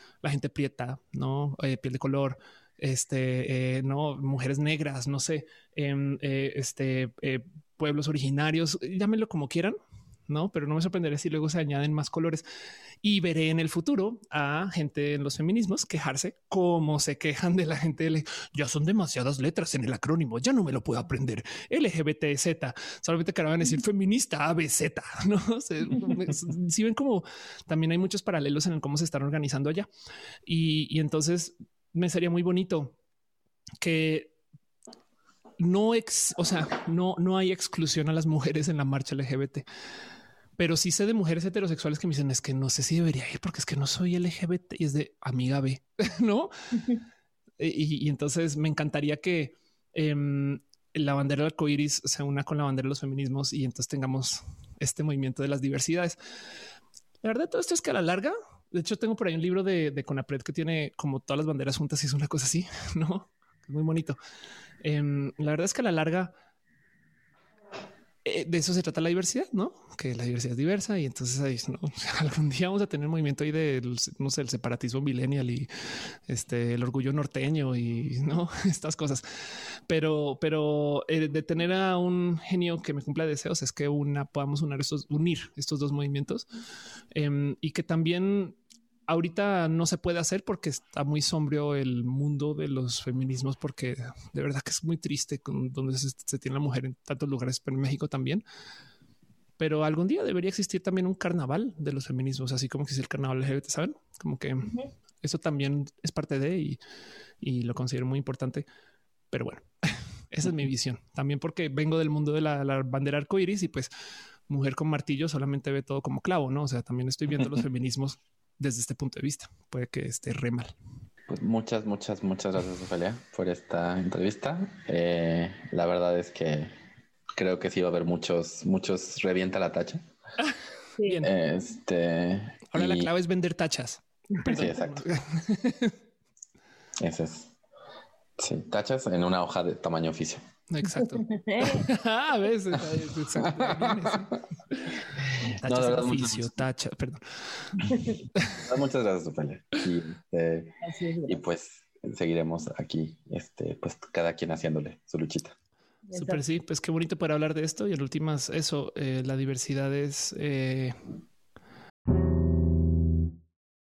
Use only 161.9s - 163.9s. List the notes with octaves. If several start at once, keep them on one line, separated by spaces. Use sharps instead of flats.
E2 C3 F#3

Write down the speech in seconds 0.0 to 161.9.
la gente prieta, no eh, piel de color, este, eh, no mujeres negras, no sé, em, eh, este, pueblos originarios, llámenlo como quieran, no, pero no me sorprendería si luego se añaden más colores y veré en el futuro a gente en los feminismos quejarse como se quejan de la gente. Ya son demasiadas letras en el acrónimo, ya no me lo puedo aprender. LGBTZ, solamente que ahora van a decir feminista ABZ. No si ven como también hay muchos paralelos en cómo se están organizando allá y, y entonces me sería muy bonito que no ex, o sea, no, no hay exclusión a las mujeres en la marcha LGBT pero sí sé de mujeres heterosexuales que me dicen es que no sé si debería ir porque es que no soy LGBT y es de amiga B, no? y, entonces me encantaría que em, la bandera del arcoíris se una con la bandera de los feminismos y entonces tengamos este movimiento de las diversidades. La verdad, todo esto es que a la larga, de hecho, tengo por ahí un libro de, de Conapred que tiene como todas las banderas juntas y es una cosa así, no? Muy bonito. Em, la verdad es que a la larga, eh, de eso se trata la diversidad, no? Que la diversidad es diversa y entonces ahí, ¿no? algún día vamos a tener movimiento ahí de no sé, el separatismo millennial y este el orgullo norteño y no estas cosas. Pero, pero eh, de tener a un genio que me cumpla deseos es que una podamos unir estos, unir estos dos movimientos em, y que también ahorita no se puede hacer porque está muy sombrío el mundo de los feminismos, porque de verdad que es muy triste con donde se, tiene la mujer en tantos lugares, pero en México también. Pero algún día debería existir también un carnaval de los feminismos, así como existe el carnaval LGBT, saben? Como que eso también es parte de y, y lo considero muy importante. Pero bueno, esa es mi visión también, porque vengo del mundo de la, la bandera arcoíris y pues mujer con martillo solamente ve todo como clavo, no? O sea, también estoy viendo los feminismos desde este punto de vista. Puede que esté re mal. Pues muchas, muchas, muchas gracias, Ophelia, por esta entrevista. Eh, la verdad es que creo que sí va a haber muchos, muchos revienta la tacha. Bien. Este, Ahora la clave es vender tachas. Sí, exacto. Ese es. Sí, tachas en una hoja de tamaño oficio. Exacto. a veces. Exacto. Tachas no, oficio, tacha, perdón. muchas gracias, Ophelia. Y, eh, y, pues seguiremos aquí, este, pues cada quien haciéndole su luchita. Súper, sí, pues qué bonito poder hablar de esto. Y en últimas, eso, eh, la diversidad es eh,